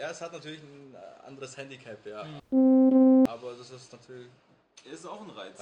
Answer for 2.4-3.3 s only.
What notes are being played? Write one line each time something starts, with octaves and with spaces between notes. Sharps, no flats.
C4
C4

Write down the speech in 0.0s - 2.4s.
Ja, es hat natürlich ein anderes Handicap, ja, Mhm.